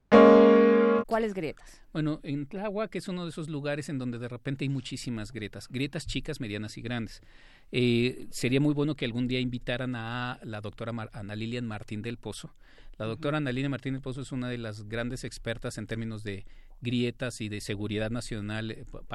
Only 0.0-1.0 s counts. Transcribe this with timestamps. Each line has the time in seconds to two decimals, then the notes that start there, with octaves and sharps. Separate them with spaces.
0.12 G#3 A#3 C#4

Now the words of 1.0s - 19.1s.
¿Cuáles grietas? Bueno, en Tláhuac es uno de esos lugares en donde de repente hay muchísimas grietas, grietas chicas, medianas y grandes. Eh, sería muy bueno que algún día invitaran a la doctora Mar- Ana Lilian Martín del Pozo. La doctora Ana Lilian Martín del Pozo es una de las grandes expertas en términos de grietas y de seguridad nacional eh,